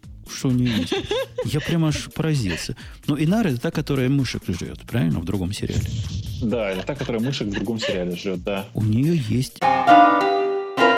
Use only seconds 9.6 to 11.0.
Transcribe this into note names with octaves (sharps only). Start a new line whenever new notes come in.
F#2 C3 C4 G#5
B3 C4 D4 D#4 F5
G4
C4 C#4 E4 F4 A#4 B4